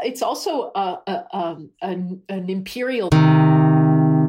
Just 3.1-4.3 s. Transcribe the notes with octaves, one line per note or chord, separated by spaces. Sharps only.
C3 D#3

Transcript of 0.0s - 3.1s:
it's also a, a, um, an, an imperial